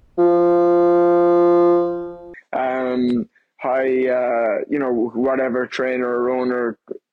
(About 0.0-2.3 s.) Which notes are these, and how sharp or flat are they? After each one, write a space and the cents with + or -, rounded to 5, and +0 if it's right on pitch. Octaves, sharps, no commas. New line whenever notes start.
F3 -10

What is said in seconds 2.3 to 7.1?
Um, hi, uh, you know, whatever trainer or owner